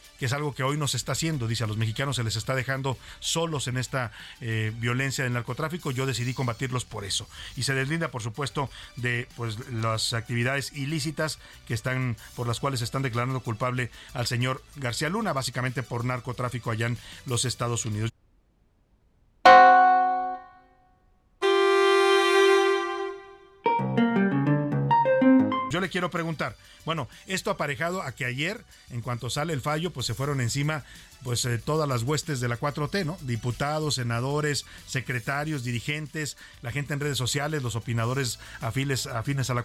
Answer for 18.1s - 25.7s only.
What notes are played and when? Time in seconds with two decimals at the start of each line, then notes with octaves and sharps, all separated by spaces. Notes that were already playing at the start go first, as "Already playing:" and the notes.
19.45 C4 F#4
21.42 F4 G4
23.66 A#4
23.79 C2
23.97 A#3
24.16 G3
24.31 C#3
24.47 D3
24.72 C#2
24.91 A#5
25.05 C5
25.21 C4
25.39 G#2
25.52 C6